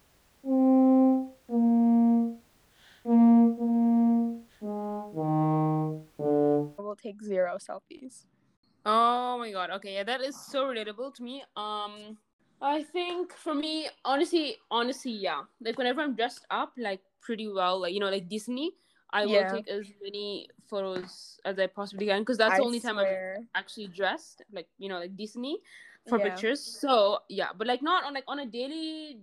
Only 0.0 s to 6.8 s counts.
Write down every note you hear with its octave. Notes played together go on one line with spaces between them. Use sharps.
C4
A#3
A#3
A#3
G#3
D#3
D3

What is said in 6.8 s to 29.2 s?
will take zero selfies. Oh my god. Okay, yeah, that is so relatable to me. Um I think for me, honestly, honestly, yeah. Like whenever I'm dressed up like pretty well, like you know, like Disney, I yeah. will take as many photos as I possibly can because that's I the only swear. time I'm actually dressed, like you know, like Disney for yeah. pictures. So yeah, but like not on like on a daily.